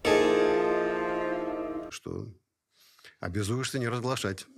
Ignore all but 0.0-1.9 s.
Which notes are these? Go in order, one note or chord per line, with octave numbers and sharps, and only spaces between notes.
F3 A#3 D#4 E4 G#4 A4 A5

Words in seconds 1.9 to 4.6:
что обязуешься не разглашать.